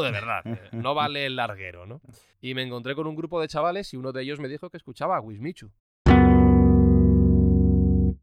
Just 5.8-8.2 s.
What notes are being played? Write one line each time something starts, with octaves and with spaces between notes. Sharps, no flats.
C#2 F#2 B3